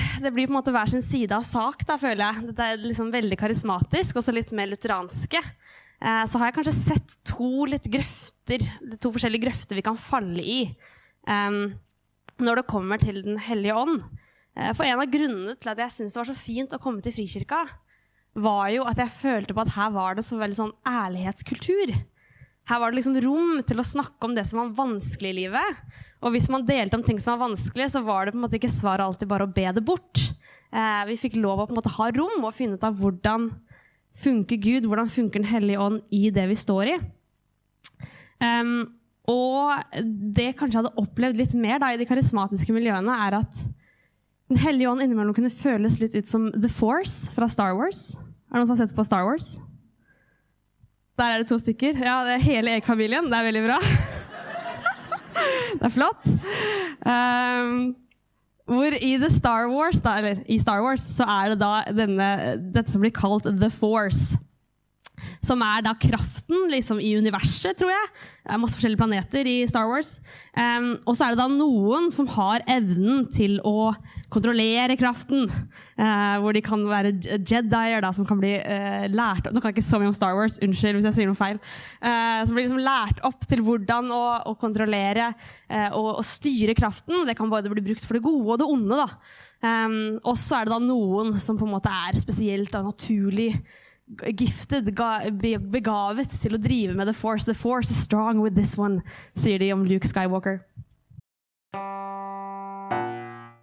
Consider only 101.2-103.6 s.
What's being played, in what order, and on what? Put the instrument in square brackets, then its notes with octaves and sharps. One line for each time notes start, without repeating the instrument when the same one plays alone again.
[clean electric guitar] G3
[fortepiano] A#2 F#5 A5